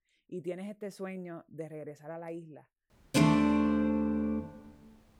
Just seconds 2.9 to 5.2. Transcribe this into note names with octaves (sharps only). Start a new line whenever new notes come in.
D#2 A3 D4 C5 D5